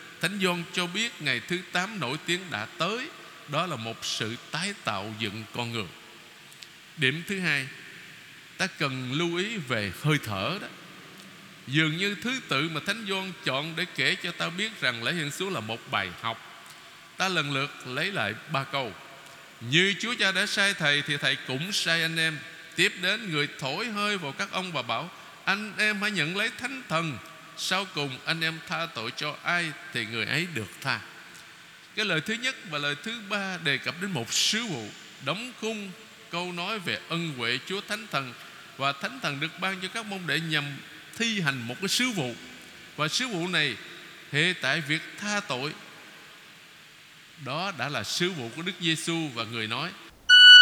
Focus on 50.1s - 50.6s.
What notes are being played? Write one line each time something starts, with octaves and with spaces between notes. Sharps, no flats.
F#6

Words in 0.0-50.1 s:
Thánh Gioan cho biết ngày thứ 8 nổi tiếng đã tới, đó là một sự tái tạo dựng con người. Điểm thứ hai, ta cần lưu ý về hơi thở đó. Dường như thứ tự mà thánh Gioan chọn để kể cho ta biết rằng lễ hiện xuống là một bài học, ta lần lượt lấy lại ba câu. Như Chúa Cha đã sai thầy thì thầy cũng sai anh em. Tiếp đến người thổi hơi vào các ông và bảo, anh em hãy nhận lấy thánh thần sau cùng anh em tha tội cho ai thì người ấy được tha. Cái lời thứ nhất và lời thứ ba đề cập đến một sứ vụ đóng khung câu nói về ân huệ Chúa Thánh Thần. Và Thánh Thần được ban cho các môn đệ nhằm thi hành một cái sứ vụ. Và sứ vụ này, hệ tại việc tha tội, đó đã là sứ vụ của Đức Giêsu và người nói,